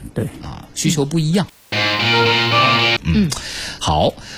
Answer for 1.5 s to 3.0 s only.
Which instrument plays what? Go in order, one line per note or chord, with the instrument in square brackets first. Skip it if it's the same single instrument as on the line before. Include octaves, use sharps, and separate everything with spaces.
[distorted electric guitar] G#2
A#2
[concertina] A#4
[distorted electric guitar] A#2
[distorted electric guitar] A#2 [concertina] D5
[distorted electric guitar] C3
A#2
A#2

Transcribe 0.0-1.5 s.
对啊，需求不一样。